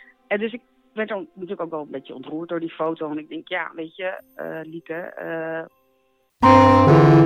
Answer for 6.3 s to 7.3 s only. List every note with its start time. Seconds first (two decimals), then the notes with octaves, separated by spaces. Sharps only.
6.43 G2 C4 A#5 C6
6.87 D3 E3 E4 F4 G#4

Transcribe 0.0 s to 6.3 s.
Dus ik werd dan natuurlijk ook wel een beetje ontroerd door die foto. En ik denk, ja, weet je, uh, Lieke, uh,